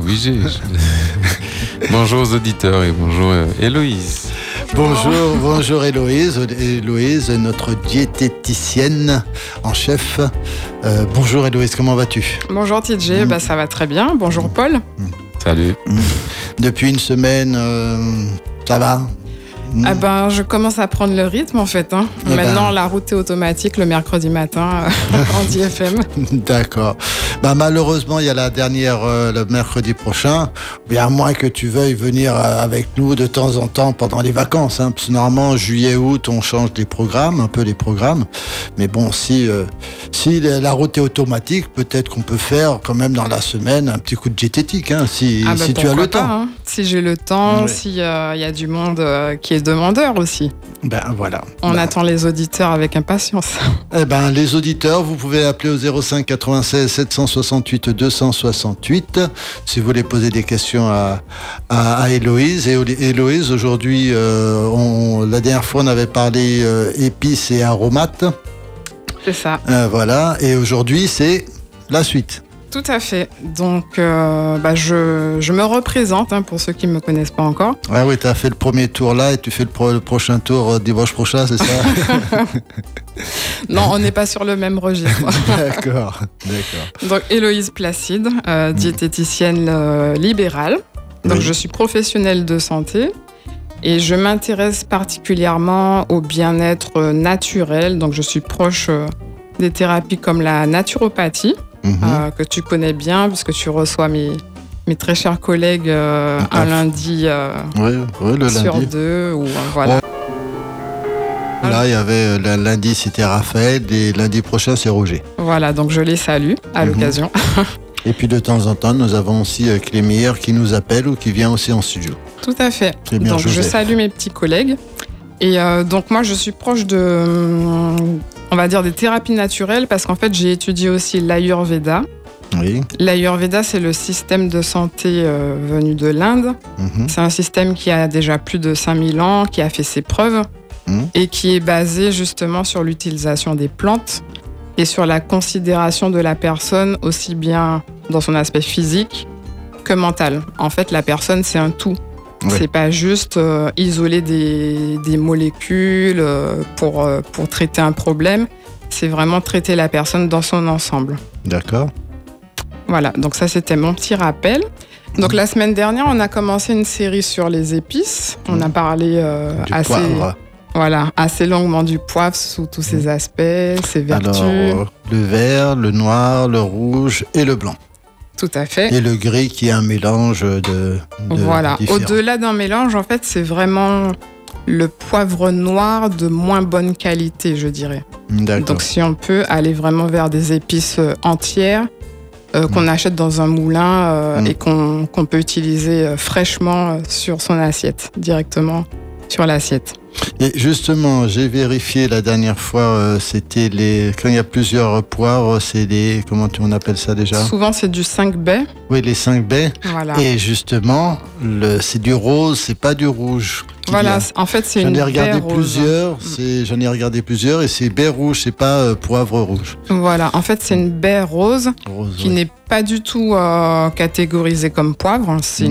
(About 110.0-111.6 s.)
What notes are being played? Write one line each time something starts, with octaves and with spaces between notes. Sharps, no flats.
C#2 D5
C#5
D5
C3
E3 A4
C#2
C#2 G#4
G#4
G4
C#3
G#4